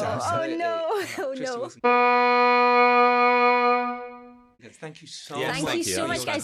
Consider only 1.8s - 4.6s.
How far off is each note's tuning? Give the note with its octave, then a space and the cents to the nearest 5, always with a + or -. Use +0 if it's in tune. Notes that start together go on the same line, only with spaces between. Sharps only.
B3 -15